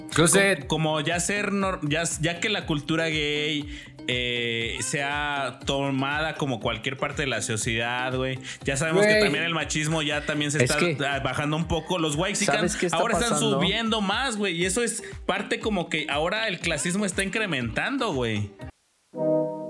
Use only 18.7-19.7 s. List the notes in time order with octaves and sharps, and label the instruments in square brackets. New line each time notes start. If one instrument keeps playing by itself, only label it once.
[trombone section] D#3 G3 B3 D#4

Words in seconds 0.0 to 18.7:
Closet. Co- Como ya ser ya, ya que la cultura gay eh, sea tomada como cualquier parte de la sociedad, güey. Ya sabemos que también el machismo ya también se Es está que- bajando un poco. Los Wexicans ¿Sabes qué está ahora están subiendo más, güey. Y eso es parte como que ahora el clasismo está incrementando, güey.